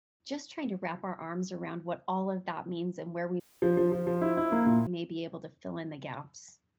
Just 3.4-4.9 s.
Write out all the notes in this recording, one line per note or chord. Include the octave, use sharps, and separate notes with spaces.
F3
F3
F3
F3
E4
E4
A#3
A#2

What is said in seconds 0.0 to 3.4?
just trying to wrap our arms around what all of that means and where we